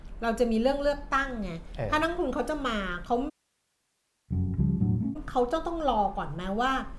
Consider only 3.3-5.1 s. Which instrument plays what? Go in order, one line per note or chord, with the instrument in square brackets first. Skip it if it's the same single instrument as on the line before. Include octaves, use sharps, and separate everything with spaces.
[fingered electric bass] F1 F#2
C#2 C#3 F3 G3
E1 A2 F#3 D4
A3 A#3 C#4